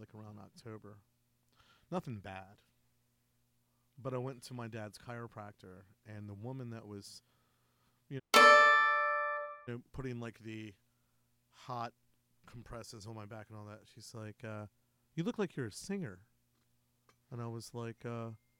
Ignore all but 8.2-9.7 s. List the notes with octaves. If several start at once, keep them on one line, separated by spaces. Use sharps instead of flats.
A4 D5